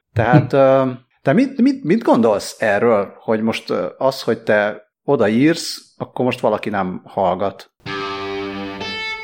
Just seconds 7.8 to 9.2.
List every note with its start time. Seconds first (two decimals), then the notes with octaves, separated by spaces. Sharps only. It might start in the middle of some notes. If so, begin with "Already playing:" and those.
7.87 G2
8.82 A4